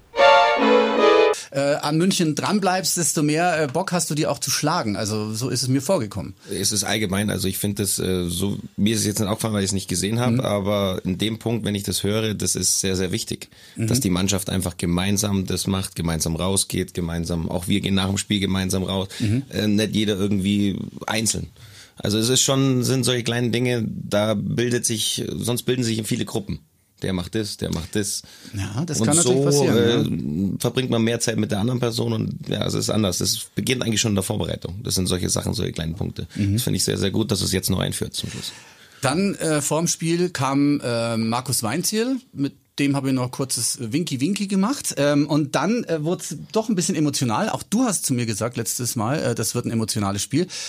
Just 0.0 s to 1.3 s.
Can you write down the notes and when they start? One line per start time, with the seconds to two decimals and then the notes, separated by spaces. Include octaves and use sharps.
0.16 A#4 C#5 D5 F5 A5
0.57 A3 A#3 C#4 G#4 A4 B4
0.97 E4 G#4 A4 B4 D5 D#5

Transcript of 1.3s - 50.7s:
äh, an München dranbleibst, desto mehr äh, Bock hast du die auch zu schlagen. Also so ist es mir vorgekommen. Es ist allgemein, also ich finde das äh, so, mir ist es jetzt nicht aufgefallen, weil ich es nicht gesehen habe, aber in dem Punkt, wenn ich das höre, das ist sehr, sehr wichtig, dass die Mannschaft einfach gemeinsam das macht, gemeinsam rausgeht, gemeinsam, auch wir gehen nach dem Spiel gemeinsam raus, äh, nicht jeder irgendwie einzeln. Also es ist schon, sind solche kleinen Dinge, da bildet sich, sonst bilden sich viele Gruppen. Der macht das, der macht das. Ja, das und kann so, natürlich passieren, Äh, verbringt man mehr Zeit mit der anderen Person und ja, es ist anders. Es beginnt eigentlich schon in der Vorbereitung. Das sind solche Sachen, solche kleinen Punkte. Mhm. Das finde ich sehr, sehr gut, dass es jetzt noch einführt zum Schluss. Dann äh, vorm Spiel kam äh, Markus Weinziel, mit dem habe ich noch kurzes Winky-Winky gemacht. Ähm, und dann äh, wurde es doch ein bisschen emotional. Auch du hast zu mir gesagt letztes Mal, äh, das wird ein emotionales Spiel.